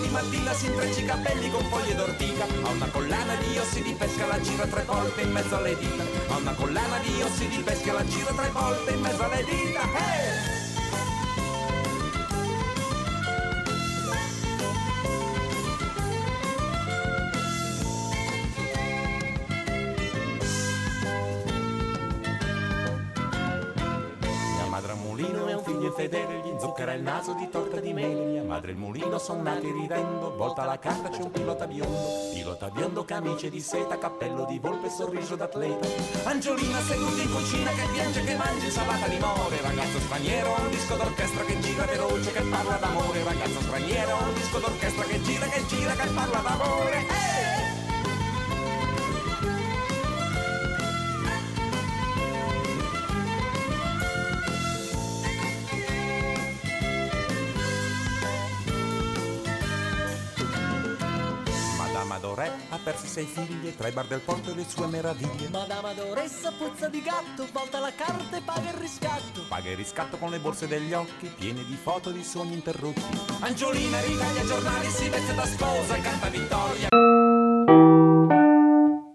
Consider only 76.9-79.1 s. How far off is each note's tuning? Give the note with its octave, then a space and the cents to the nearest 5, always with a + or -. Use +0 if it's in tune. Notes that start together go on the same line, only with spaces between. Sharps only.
A#3 +5 E6 -10
E3 -35 G4 -25 A#5 +45
D4 +25 D5 +35 F#5 +0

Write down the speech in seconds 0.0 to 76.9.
di mattina si intreccia i capelli con foglie d'ortica, ha una collana di ossi di pesca, la gira tre volte in mezzo alle dita. Ha una collana di ossi di pesca, la gira tre volte in mezzo alle dita. Hey! E infedele, gli inzucchera il naso di torta di mele. Mia madre e il mulino son nati ridendo, volta la carta c'è un pilota biondo. Pilota biondo, camice di seta, cappello di volpe, sorriso d'atleta. Angiolina seduta in cucina che piange, che mangia insalata di more. Ragazzo straniero, un disco d'orchestra che gira veloce, che parla d'amore. Ragazzo straniero, un disco d'orchestra che gira, che gira, che parla d'amore. Eh! Madama Dorè ha perso sei figli e tra i bar del porto e le sue meraviglie. Madama Doressa puzza di gatto, volta la carta e paga il riscatto. Paga il riscatto con le borse degli occhi piene di foto di sogni interrotti. Angiolina ritaglia giornali, si veste da sposa e canta vittoria.